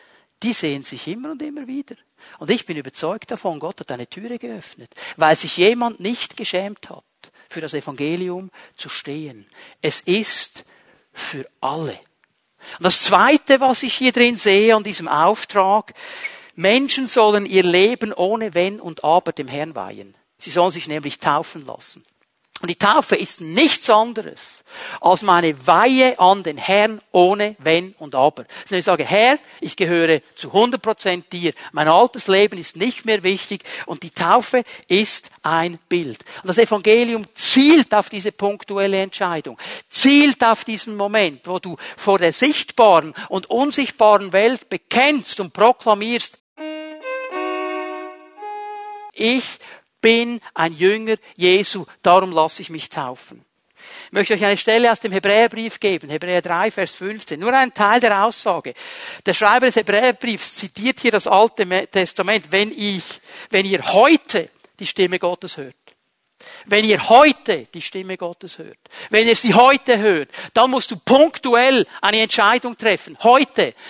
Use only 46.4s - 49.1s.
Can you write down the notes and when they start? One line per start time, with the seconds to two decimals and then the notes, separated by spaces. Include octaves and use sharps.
46.58 D#4
47.03 C5
47.32 D#4 F#4
48.39 G#4